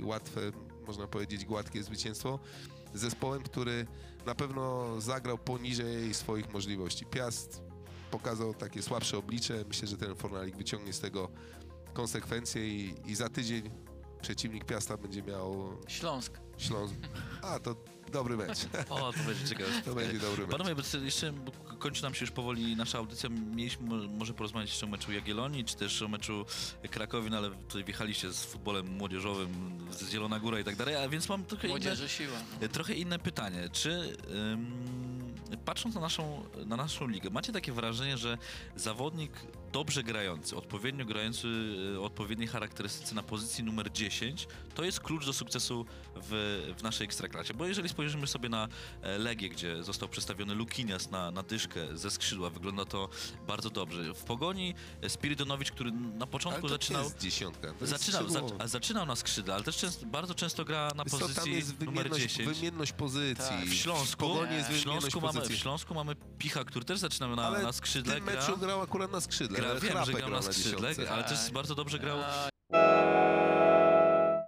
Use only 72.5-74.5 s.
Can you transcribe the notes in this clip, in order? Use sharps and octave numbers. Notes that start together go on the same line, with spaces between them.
F#2 E3 G#3 E5
F#5
E5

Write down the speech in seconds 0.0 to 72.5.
łatwe, można powiedzieć gładkie zwycięstwo zespołem, który na pewno zagrał poniżej swoich możliwości. Piast pokazał takie słabsze oblicze, myślę, że ten Fornalik wyciągnie z tego konsekwencje i, i za tydzień przeciwnik Piasta będzie miał Śląsk. Śląsk. A, to dobry mecz. O, to będzie ciekawe. To będzie dobry mecz. Panowie, bo jeszcze kończy nam się już powoli nasza audycja. Mieliśmy mo- może porozmawiać jeszcze o meczu Jagiellonii, czy też o meczu Krakowi, no ale tutaj wjechaliście z futbolem młodzieżowym, z Zielona Góra i tak dalej, a więc mam trochę inne, Młodzieży siła. trochę inne pytanie. Czy ym, patrząc na naszą, na naszą ligę, macie takie wrażenie, że zawodnik dobrze grający, odpowiednio grający, y, o odpowiedniej charakterystyce na pozycji numer 10, to jest klucz do sukcesu w, w naszej ekstraklasie. Bo jeżeli spojrzymy sobie na e, Legię, gdzie został przedstawiony Lukinias na, na dyszkę ze skrzydła, wygląda to bardzo dobrze. W Pogoni e, Spiridonowicz, który na Ale początku to zaczynał... jest dziesiątka. To jest Zaczynał, skrzydło. za, zaczynał na skrzydle, ale też często, bardzo często gra na Wiesz co, tam pozycji jest numer wymienność, 10. wymienność pozycji. Tak. W Śląsku, Pogoni jest w Śląsku, mamy, w. Śląsku mamy Picha, który też zaczynał na, Ale na skrzydle. w tym gra, meczu grał akurat na skrzydle. gra E, wiem, że grał na na skrzydle, dziesiątce. ale też bardzo dobrze grał A,